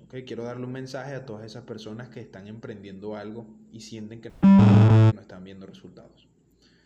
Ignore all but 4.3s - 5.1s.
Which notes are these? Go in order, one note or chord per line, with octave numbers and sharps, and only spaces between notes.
G3
A2
A2
A2